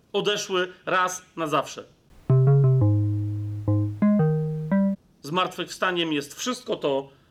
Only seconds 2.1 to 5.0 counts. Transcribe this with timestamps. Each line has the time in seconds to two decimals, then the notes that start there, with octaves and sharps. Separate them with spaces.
2.30 C3
2.47 C#3
2.64 C3
2.81 G#2
3.68 G#2
4.02 G#3
4.19 D#3
4.72 G3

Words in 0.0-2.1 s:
Odeszły raz na zawsze.